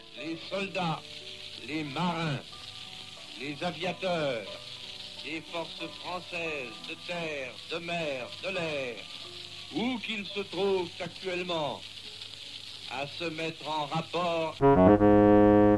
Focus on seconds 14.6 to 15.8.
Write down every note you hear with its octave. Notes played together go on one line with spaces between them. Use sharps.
C#3
F#2
G#2
G#2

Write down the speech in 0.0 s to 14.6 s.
Les soldats, les marins, les aviateurs, les forces françaises de terre, de mer, de l'air, où qu'ils se trouvent actuellement, à se mettre en rapport